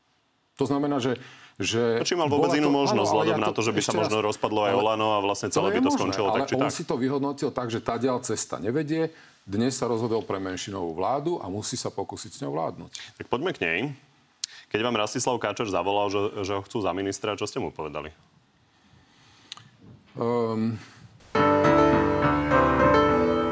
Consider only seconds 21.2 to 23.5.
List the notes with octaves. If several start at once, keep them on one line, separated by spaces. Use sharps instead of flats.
G2 D3 A4
D2 D3 E4
A4
G2 D3
D2 D3
D2 C3 E3 C5
G2 D3 C5
A4
E2 E3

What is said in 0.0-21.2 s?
To znamená, že že... či mal vôbec inú to, možnosť, vzhľadom ja na to, že by sa možno raz, rozpadlo aj ale, Olano a vlastne celé by to možné, skončilo tak, či on tak. si to vyhodnotil tak, že tá ďal cesta nevedie. Dnes sa rozhodol pre menšinovú vládu a musí sa pokúsiť s ňou vládnuť. Tak poďme k nej. Keď vám Rastislav Káčer zavolal, že, že ho chcú za ministra, čo ste mu povedali? Um,